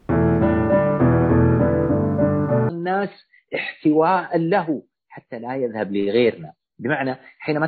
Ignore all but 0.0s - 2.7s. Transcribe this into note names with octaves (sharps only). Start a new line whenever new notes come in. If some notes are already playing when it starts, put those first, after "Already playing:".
E2 B2 A3 E4
A2 G3 D4
D3 G3 D4
E2 B2 B3 E4
E2 B2 A3 E4
D3 G3 B3 E4
G2 D3 A3
G2 D3 G3 D4
B2 A3 D4